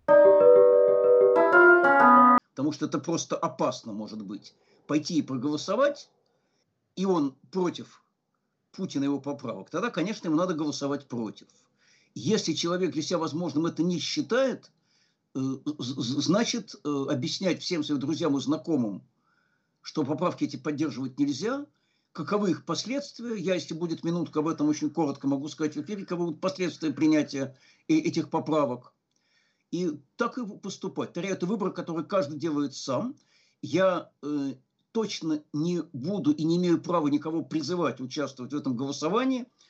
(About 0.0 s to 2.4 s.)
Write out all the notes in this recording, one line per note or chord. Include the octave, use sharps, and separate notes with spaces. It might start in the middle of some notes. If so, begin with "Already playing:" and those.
D#4 D5
G4
B4
G4
D5
G4
B4
G4
E4 A5
F4 C#5
F5
C#4 C#5
B3 A5
C#5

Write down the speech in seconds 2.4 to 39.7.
потому что это просто опасно может быть, пойти и проголосовать, и он против Путина и его поправок, тогда, конечно, ему надо голосовать против. Если человек для себя возможным это не считает– значит, э, объяснять всем своим друзьям и знакомым, что поправки эти поддерживать нельзя, каковы их последствия. Я, если будет минутка, об этом очень коротко могу сказать в эфире, каковы будут последствия принятия этих поправок. И так и поступать. Это выбор, который каждый делает сам. Я э, точно не буду и не имею права никого призывать участвовать в этом голосовании,